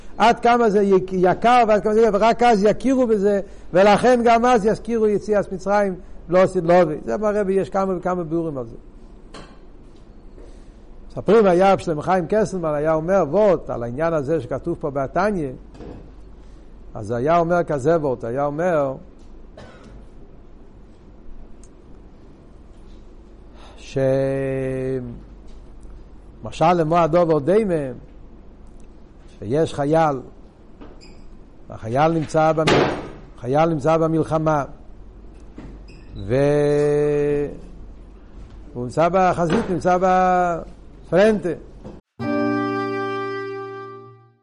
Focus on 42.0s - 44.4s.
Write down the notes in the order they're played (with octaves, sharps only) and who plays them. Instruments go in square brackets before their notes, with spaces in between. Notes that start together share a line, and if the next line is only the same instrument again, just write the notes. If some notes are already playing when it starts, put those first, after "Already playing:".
[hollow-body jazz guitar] A#2 D4 [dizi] G4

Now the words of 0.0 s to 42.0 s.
עד כמה זה יקר ועד כמה זה, ורק אז יכירו בזה, ולכן גם אז יזכירו יציאת מצרים לא עשית לובי. זה מראה ויש כמה וכמה ביאורים על זה. מספרים היה שלם חיים קסלמן היה אומר וורט על העניין הזה שכתוב פה בתניא, אז היה אומר כזה וורט, היה אומר ש... משל למו הדובר דיימה, שיש חייל, החייל נמצא, במ... חייל נמצא במלחמה, והוא נמצא בחזית, נמצא בפרנטה,